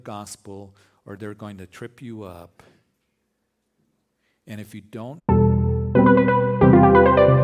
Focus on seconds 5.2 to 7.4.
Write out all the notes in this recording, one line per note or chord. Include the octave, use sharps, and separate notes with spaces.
E2 B2 G3 A4
B2 G3 C4 B4
B4
B4
B4
E2 C3 G3 C4 G4
F4
G4
B4
C5
D5
C3